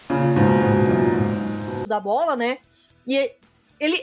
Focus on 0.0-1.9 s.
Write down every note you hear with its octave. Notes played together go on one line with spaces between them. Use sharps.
A#2 C#3
G#2 B2
G#2 B2
F#2 A#2
G#2
B2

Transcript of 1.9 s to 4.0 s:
da bola, né? E ele,